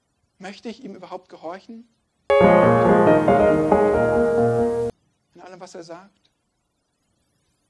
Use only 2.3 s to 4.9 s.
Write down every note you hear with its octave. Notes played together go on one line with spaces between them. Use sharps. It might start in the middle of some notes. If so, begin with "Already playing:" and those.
Already playing: G#4 C#5
F3 G#3
A#2
F3 G#3
D#3 A#4 D#5
G#3 C#5 F5
A#4 D#5
D#3
G#3 G#4 C#5
A#2 A#4 D#5
A#3
A#2
A#3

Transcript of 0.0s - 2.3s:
Möchte ich ihm überhaupt gehorchen